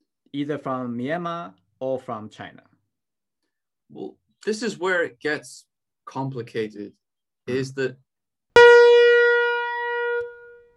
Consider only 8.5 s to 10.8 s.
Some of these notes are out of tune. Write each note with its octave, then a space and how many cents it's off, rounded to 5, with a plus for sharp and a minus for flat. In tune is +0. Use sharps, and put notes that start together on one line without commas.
A#4 +40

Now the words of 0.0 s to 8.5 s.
either from Myanmar or from China? Well, this is where it gets complicated, is that